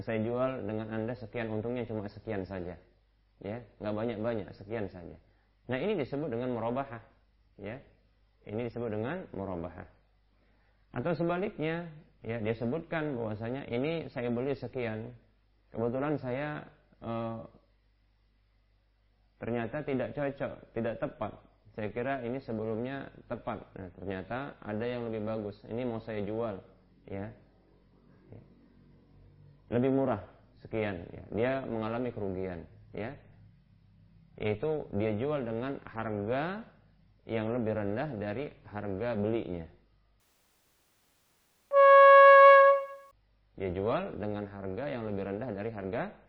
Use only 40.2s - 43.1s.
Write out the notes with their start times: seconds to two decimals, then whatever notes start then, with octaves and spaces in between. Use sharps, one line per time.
41.74 C#5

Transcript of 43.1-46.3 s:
dia jual dengan harga yang lebih rendah dari harga